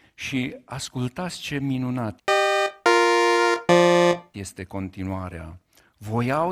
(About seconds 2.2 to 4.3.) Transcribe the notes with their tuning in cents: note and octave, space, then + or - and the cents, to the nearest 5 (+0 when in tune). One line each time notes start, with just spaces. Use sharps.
G4 +0 D#5 -30
F4 +0 A#4 +0
F3 +0 D5 +0